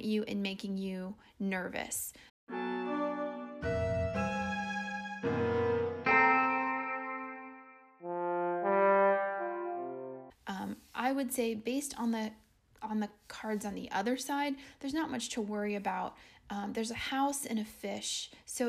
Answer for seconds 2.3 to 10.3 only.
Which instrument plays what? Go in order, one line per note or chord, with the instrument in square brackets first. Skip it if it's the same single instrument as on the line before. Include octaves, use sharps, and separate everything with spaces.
[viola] F#3 A5 [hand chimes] B3 A4 G#5
[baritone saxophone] D4 [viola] D5
[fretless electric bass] E1 A1 F2 [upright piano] A#4 F#6 [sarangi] E5
[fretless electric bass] G3 [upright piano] C5 E6 E7 [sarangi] G#5
[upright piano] F#2 A#2 D#3 [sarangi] B3 [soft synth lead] A#4
[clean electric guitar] C4 [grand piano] A4 G5 A#5
[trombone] F3
G3
F4
C3